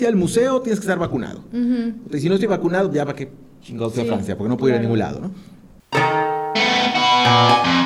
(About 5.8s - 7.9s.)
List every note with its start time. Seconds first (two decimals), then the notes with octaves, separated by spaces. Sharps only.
5.92 D#3 A4 A#5
6.55 A3 B3
6.95 F#4 B4
7.25 A#2
7.49 G#5
7.64 F2